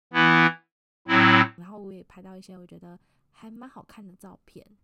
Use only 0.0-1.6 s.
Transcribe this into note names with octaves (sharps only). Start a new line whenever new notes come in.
E3 B3 E4
A2 F#3 C4 E4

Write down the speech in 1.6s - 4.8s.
然后我也拍到一些我觉得还蛮好看的照片，